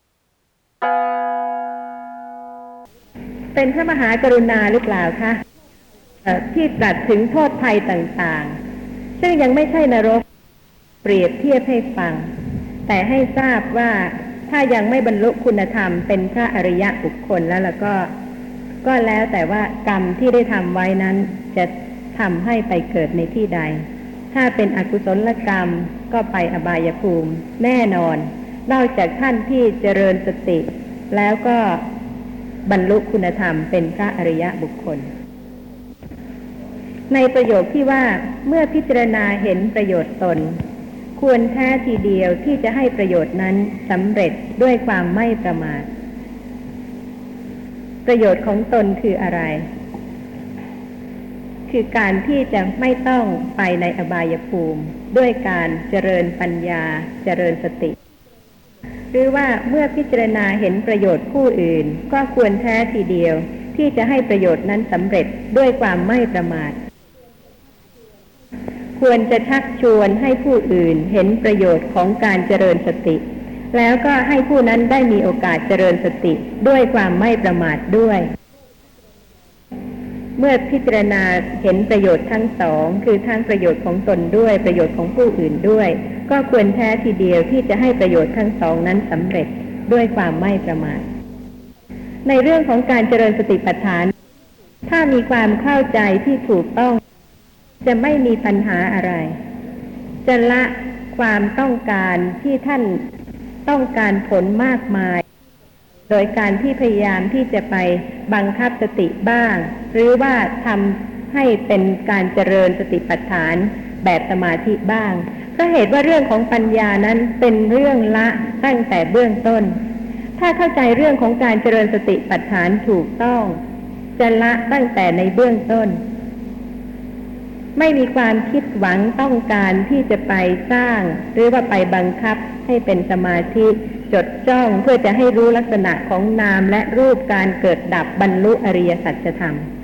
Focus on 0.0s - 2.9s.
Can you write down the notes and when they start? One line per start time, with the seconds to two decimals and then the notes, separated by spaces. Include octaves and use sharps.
0.82 B3 F5 F#5 G#5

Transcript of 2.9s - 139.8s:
เป็นพระมหากรุณาหรือเปล่าคะที่ตรัสถึงโทษภัยต่างๆ ซึ่งยังไม่ใช่นรกเปรียบเทียบให้ฟังแต่ให้ทราบว่าถ้ายังไม่บรรลุคุณธรรมเป็นพระอริยะบุคคลแล้วแล้วก็ก็แล้วแต่ว่ากรรมที่ได้ทำไว้นั้นจะทำให้ไปเกิดในที่ใดถ้าเป็นอกุศลกรรมก็ไปอบายภูมิแน่นอนนอกจากท่านที่เจริญสติแล้วก็บรรลุคุณธรรมเป็นพระอริยะบุคคลในประโยคที่ว่าเมื่อพิจารณาเห็นประโยชน์ตนควรแท้ทีเดียวที่จะให้ประโยชน์นั้นสำเร็จด้วยความไม่ประมาทประโยชน์ของตนคืออะไรคือการที่จะไม่ต้องไปในอบายภูมิด้วยการเจริญปัญญาเจริญสติหรือว่าเมื่อพิจารณาเห็นประโยชน์ผู้อื่น ก็ควรแท้ทีเดียวที่จะให้ประโยชน์นั้นสำเร็จด้วยความไม่ประมาทควรจะชักชวนให้ผู้อื่นเห็นประโยชน์ของการเจริญสติแล้วก็ให้ผู้นั้นได้มีโอกาสเจริญสติด้วยความไม่ประมาทด้วยเมื่อพิจารณาเห็นประโยชน์ทั้งสอง คือทั้งประโยชน์ของตนด้วยประโยชน์ของผู้อื่นด้วยก็ควรแท้ทีเดียวที่จะให้ประโยชน์ทั้งสองนั้นสำเร็จด้วยความไม่ประมาทในเรื่องของการเจริญสติปัฏฐานถ้ามีความเข้าใจที่ถูกต้องจะไม่มีปัญหาอะไรจะละความต้องการที่ท่านต้องการผลมากมายโดยการที่พยายามที่จะไปบังคับสติบ้างหรือว่าทำให้เป็นการเจริญสติปัฏฐานแบบสมาธิบ้างเพราะเหตุว่าเรื่องของปัญญานั้นเป็นเรื่องละตั้งแต่เบื้องต้นถ้าเข้าใจเรื่องของการเจริญสติปัฏฐานถูกต้องจะละตั้งแต่ในเบื้องต้นไม่มีความคิดหวังต้องการที่จะไปสร้างหรือว่าไปบังคับให้เป็นสมาธิจดจ้องเพื่อจะให้รู้ลักษณะของนามและรูปการเกิดดับบรรลุอริยสัจธรรม